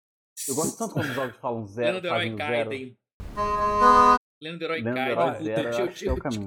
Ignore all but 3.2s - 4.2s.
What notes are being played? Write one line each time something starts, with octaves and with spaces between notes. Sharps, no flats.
G#3
G#3
B3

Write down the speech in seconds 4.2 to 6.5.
Lenda do Herói Gaiden. Puta, Zero, eu, eu eu, acho que é o eu caminho.